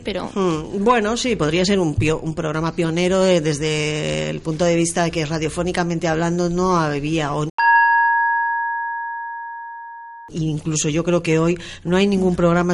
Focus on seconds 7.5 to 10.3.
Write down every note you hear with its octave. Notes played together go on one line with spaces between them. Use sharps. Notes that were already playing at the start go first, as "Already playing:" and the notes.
A#5 G#6